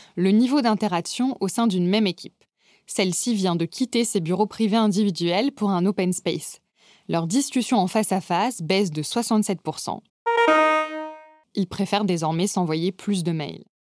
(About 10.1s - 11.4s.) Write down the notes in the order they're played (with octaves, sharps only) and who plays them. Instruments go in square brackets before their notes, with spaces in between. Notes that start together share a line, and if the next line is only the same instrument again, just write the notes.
[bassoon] A#4
A#4
D#4